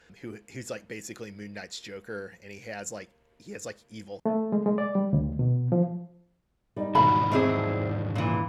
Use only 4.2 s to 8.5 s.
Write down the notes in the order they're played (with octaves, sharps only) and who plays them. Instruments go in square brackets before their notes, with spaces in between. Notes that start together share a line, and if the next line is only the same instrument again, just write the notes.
[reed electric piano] A3
G#3
G#3
D5
G3
D2
B2
F3
[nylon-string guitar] G3 D#4
[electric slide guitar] E2 G#2 D#3 [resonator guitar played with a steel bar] B2 [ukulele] B5
[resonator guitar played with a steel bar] A2 C4 G#4 [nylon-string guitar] D#4 D5
[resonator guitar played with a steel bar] A#2 E3